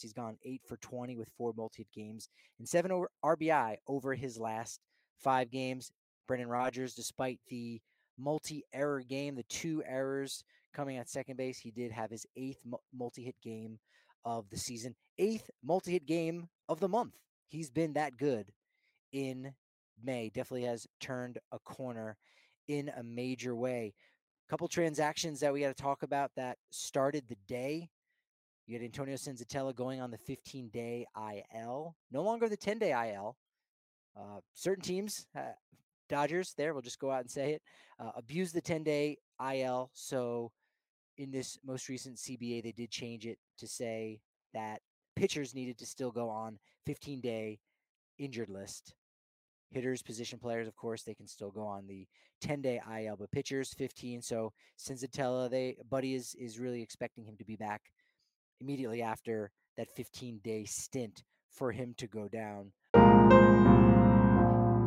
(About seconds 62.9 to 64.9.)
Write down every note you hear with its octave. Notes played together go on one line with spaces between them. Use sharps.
C2 A#2 F3 G#3 A#4
C5
C2 A#2 F3 G#3
A#1 A#2 F3